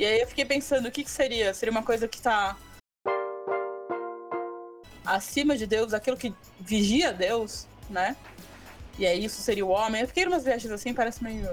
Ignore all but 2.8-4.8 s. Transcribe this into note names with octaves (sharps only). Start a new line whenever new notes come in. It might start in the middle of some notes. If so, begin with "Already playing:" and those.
G4 A#4 D5 F5 C6
G4 A#4 D5 F5 C6
F4 A#4 F5 C6
F4 A#4 F5 C6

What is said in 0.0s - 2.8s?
E aí eu fiquei pensando, o que, que seria? Seria uma coisa que tá